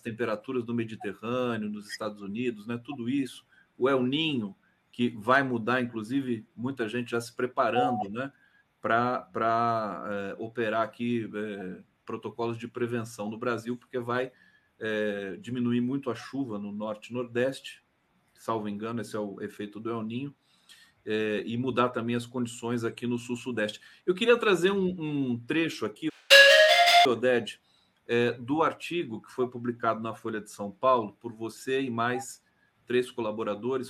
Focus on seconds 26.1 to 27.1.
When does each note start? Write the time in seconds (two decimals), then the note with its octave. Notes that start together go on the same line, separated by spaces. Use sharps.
26.31 C#5
26.49 D#5
26.68 F5
26.86 F5